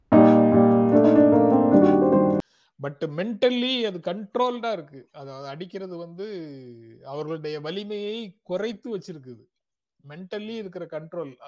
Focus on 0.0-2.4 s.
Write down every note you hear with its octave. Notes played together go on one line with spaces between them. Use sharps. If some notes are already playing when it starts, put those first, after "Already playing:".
A#2 G3 D#4
A#2 G3
A#2 A3 D4
D#4
D4
A#2 A3 A#3
C4
G2 D#3 G3 D4
F#4
G4
C5
G2 D#3 G3 C5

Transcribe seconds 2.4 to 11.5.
பட் மென்டல்லி அது கண்ட்ரோல்டா இருக்கு. அதாவது அடிக்கிறது வந்து அவர்களுடைய வலிமையை குறைத்து வச்சிருக்குது. மென்டல்லி இருக்கிற கண்ட்ரோல்